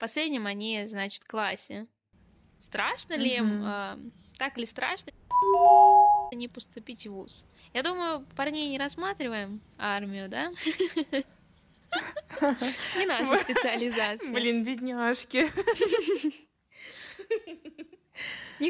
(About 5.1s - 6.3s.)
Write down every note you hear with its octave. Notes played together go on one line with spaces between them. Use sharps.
B5
G4
F5
G#5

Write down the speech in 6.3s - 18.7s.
не поступить в ВУЗ? Я думаю, парней не рассматриваем армию, да? Не наша специализация. Блин, бедняжки. Не